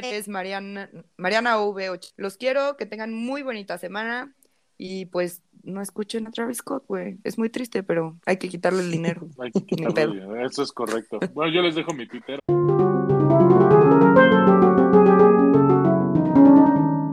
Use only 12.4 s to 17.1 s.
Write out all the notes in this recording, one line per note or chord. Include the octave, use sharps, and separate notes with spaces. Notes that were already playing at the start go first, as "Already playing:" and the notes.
D3 F4
D3 G4
G3 F#4
C4
C#3 G4
D#4
C#3
E4
F#3 F4
F#4
A3
G4
D#3 G#4
A4
C#4
A#4
F#3 A#4
A#3 C5
F#3 A4
F#3 G4
A3 F#4
C4 G4
F#3 G#4
F#3 G4
A#3 G#4
C#4
C#3 A4
C#3 F#4
F#3 E4
B3
E3 D#4
D#4
E3
C#4
G#3 D4
D#4
C#4 D4
D#3 D#4
D#3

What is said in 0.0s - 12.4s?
es Mariana, Mariana V8. Los quiero, que tengan muy bonita semana. Y pues no escuchen a Travis Scott, güey. Es muy triste, pero hay que quitarle el dinero. Hay que quitarle pedo. el dinero, Eso es correcto. Bueno, yo les dejo mi Twitter,